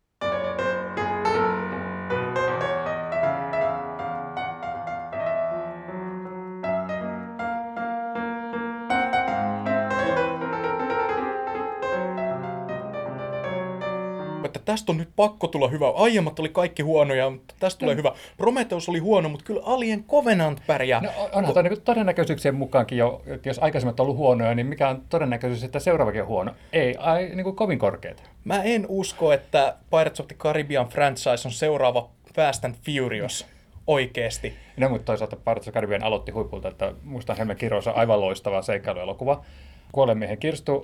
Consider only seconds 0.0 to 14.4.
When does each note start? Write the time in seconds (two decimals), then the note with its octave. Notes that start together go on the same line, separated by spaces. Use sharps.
0.21 F#1 D5
0.32 C#5
0.44 D5
0.59 F#1 C5
0.97 F#1 G#4
1.25 A4
1.34 F#1 A#4
1.72 F#1
2.10 B2 B4
2.36 C5
2.48 E2
2.61 C#5
2.85 E2 D#5
3.12 E5
3.23 C#3 F5
3.53 E5
3.61 E2 F5
3.99 E2 F5
4.37 E2 F#5
4.63 F5
4.74 E2
4.87 F5
5.13 E2 E5
5.20 D#5
5.26 E5
5.50 F3
5.88 F#3
6.25 F#3
6.63 F#2 E5
6.89 D#5
7.01 A#3
7.39 A#3 F5
7.76 A#3 F5
8.15 A#3
8.53 A#3
8.90 C4 F#5
9.13 F#5
9.28 G#2 F5
9.66 C4 E5
9.90 C5
9.99 C#5
10.03 E3 C5
10.16 B4
10.41 C4 A#4
10.53 A4
10.64 A#4
10.79 C4 A4
10.90 A#4
10.99 A4
11.09 G#4
11.17 C4 G4
11.47 A4
11.54 C4 G#4
11.82 C5
11.92 F#3 C#5
12.17 E5
12.31 C3
12.43 F5
12.69 C#2 D#5
12.93 D5
13.06 C3
13.18 D5
13.33 D5
13.44 F#3 C#5
13.81 F#3 D5
14.19 D#3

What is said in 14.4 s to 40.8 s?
että tästä on nyt pakko tulla hyvä. Aiemmat oli kaikki huonoja, mutta tästä tulee hyvä. Prometheus oli huono, mutta kyllä Alien Covenant pärjää. No onhan toi niinku todennäköisyyksien mukaankin jo, että jos aikaisemmat on ollut huonoja, niin mikä on todennäköisyys, että seuraavakin on huono? Ei, ai, niin kuin kovin korkeat. Mä en usko, että Pirates of the Caribbean franchise on seuraava Fast and Furious oikeesti. No, mutta toisaalta Pirates of the Caribbean aloitti huipulta, että Mustan helmen kirous on aivan loistava seikkailuelokuva. Kuolenmiehen kirstu